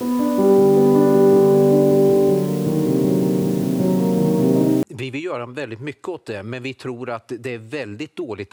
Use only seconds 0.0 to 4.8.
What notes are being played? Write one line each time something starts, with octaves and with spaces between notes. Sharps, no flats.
B3
D4
G3
D3
B3
D4
G3
D3
B3
D4
G3
D3
F#3
A#3
D#3
C3
F#3
A#3
D#3
C3
F#3
A#3
D#3
C3
D#4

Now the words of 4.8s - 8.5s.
Vi vill göra väldigt mycket åt det, men vi tror att det är väldigt dåligt